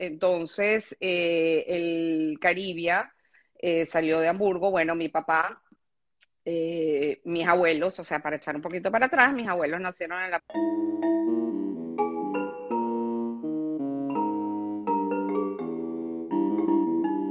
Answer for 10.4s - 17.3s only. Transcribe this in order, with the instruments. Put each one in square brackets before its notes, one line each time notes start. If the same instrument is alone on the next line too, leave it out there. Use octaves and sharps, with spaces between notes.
[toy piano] D#5
[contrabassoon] G#2 [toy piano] E4 E5
[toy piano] E4 E5
[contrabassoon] A#2
G2
E2
[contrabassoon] E2 [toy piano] G#4 G#5
[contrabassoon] G2
[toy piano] B4 B5
[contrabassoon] A#2 [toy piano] A#4 A#5
[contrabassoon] D#3
C#3
[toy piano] B5
[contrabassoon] G#2 [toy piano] A#4 A#5
[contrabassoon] G2 [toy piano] A#4 A#5
[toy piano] B4
G4
G#4
[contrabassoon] E2 [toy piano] G4
[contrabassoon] G2 [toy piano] E4
[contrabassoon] G#2
[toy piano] G4
[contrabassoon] G2 [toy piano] E4
[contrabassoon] E2
[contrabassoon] G2 [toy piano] D#4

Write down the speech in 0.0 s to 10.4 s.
Entonces, el Caribe salió de Hamburgo, bueno, mi papá mis abuelos, o sea, para echar un poquito para atrás, mis abuelos nacieron en la